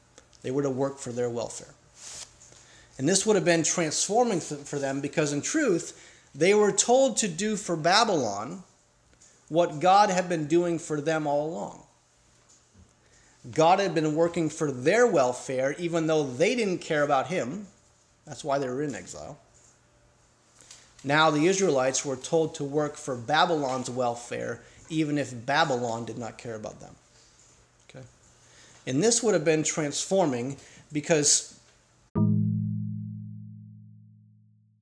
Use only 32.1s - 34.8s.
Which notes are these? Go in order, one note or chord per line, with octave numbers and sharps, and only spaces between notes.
A2 E3 G#3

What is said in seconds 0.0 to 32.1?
They were to work for their welfare. And this would have been transforming for them because, in truth, they were told to do for Babylon what God had been doing for them all along. God had been working for their welfare even though they didn't care about Him. That's why they were in exile. Now the Israelites were told to work for Babylon's welfare even if Babylon did not care about them. Okay? And this would have been transforming because,